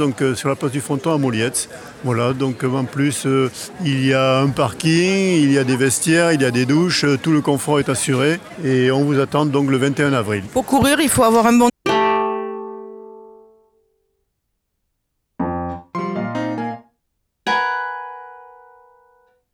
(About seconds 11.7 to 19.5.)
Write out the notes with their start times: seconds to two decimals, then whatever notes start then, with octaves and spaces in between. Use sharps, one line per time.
11.86 A3 G4
15.39 F2
15.95 F3 G3 C6
16.15 A#2 D#5 F5
16.35 C4 D#4
16.58 A#3 G#5
17.47 A#4 B4 F#5 G#5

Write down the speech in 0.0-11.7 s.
donc euh, sur la place du Fronton à Molietz. Voilà, donc euh, en plus, euh, il y a un parking, il y a des vestiaires, il y a des douches, tout le confort est assuré et on vous attend donc le 21 avril. Pour courir, il faut avoir un bon